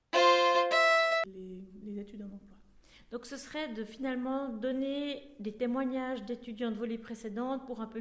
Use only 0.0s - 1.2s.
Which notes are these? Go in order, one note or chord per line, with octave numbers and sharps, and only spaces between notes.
F4 C5
E5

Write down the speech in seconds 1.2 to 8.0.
les, les, études en emploi. Donc ce serait de finalement donner des témoignages d'étudiants de volée précédentes pour un peu